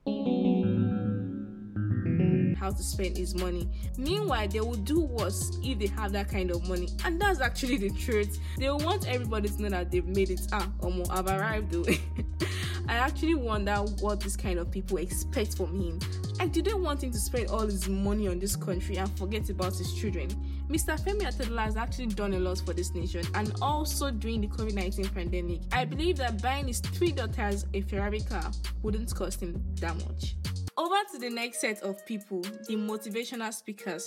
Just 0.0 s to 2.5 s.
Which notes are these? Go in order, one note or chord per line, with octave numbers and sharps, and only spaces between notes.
G#3 C#4
F#3 B3
F#3 B3
G#2
G#2
G#2
G#2
G#2
F#2 B2
B2 E3
C#3 F#3
B2 E3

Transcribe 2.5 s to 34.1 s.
how to spend his money. Meanwhile, they will do worse if they have that kind of money. And that's actually the truth. They want everybody to know that they've made it. Ah, Omo, I've arrived though. I actually wonder what this kind of people expect from him. I didn't want him to spend all his money on this country and forget about his children. Mr. Femi Otedola has actually done a lot for this nation and also during the COVID 19 pandemic. I believe that buying his three daughters a Ferrari car wouldn't cost him that much. Over to the next set of people, the motivational speakers.